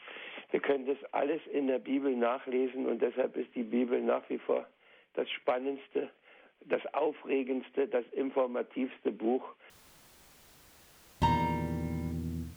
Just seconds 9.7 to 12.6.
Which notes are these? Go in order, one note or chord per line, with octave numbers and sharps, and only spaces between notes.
E2 A#2 D#3 G3 A#5